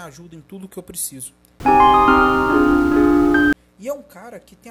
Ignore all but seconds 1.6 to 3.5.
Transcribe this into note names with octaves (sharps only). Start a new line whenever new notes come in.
C4 D#4 G4 G#5
C6
D#6
C4 D#4 G4 F6
D4 F4 G#4
D4 F4 G#4
D4 G6